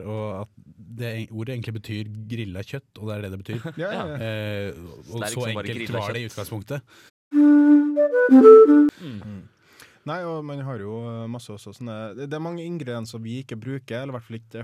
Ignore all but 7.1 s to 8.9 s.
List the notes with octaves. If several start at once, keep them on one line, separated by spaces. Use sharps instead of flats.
D4
D5
B4
C4
A4
D4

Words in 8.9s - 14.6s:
utgangspunktet. Nei, og man har jo masse også sånne Det er mange ingredienser vi ikke bruker, eller i hvert fall ikke